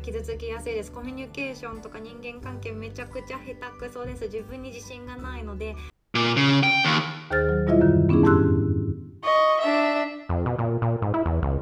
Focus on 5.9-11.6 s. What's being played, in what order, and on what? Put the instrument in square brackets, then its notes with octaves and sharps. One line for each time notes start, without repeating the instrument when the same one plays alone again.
[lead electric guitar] A#2
C#3
G5
D#2
[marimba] D#2 D#3 G#4 C5 F6 A6
F#3
B2 G3 E4 F4 D#5 E5
F#2 D3 D#3
B3 C#4 D4 E4 G#4
F2 G#2 G4 C6 E6 F#6
[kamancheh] D#5 C#6
D4 E5
[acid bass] F2
B2
A#2
A#2
G#2
E4
E2
C#2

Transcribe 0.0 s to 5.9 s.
傷つきやすいです。コミュニケーションとか人間関係めちゃくちゃ下手くそです。自分に自信がないので